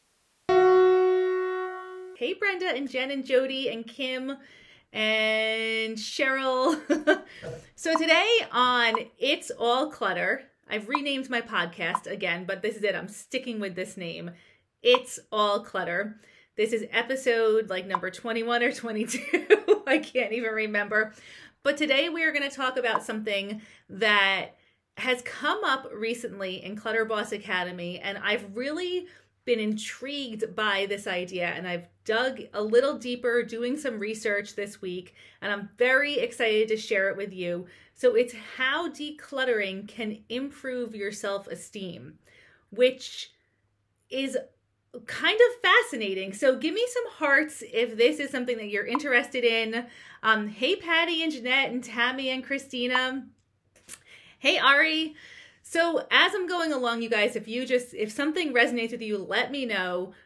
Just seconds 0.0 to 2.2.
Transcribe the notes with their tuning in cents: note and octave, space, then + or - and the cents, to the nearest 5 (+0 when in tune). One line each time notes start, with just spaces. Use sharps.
F#4 +0 F5 -40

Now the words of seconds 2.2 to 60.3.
Hey, Brenda and Jen and Jody and Kim and Cheryl. so today on It's All Clutter, I've renamed my podcast again, but this is it. I'm sticking with this name. It's All Clutter. This is episode like number 21 or 22. I can't even remember. But today we are going to talk about something that has come up recently in Clutter Boss Academy, and I've really been intrigued by this idea and I've dug a little deeper doing some research this week and I'm very excited to share it with you. So it's how decluttering can improve your self-esteem, which is kind of fascinating. So give me some hearts if this is something that you're interested in. Um, hey, Patty and Jeanette and Tammy and Christina. Hey, Ari. So as I'm going along, you guys, if you just if something resonates with you, let me know.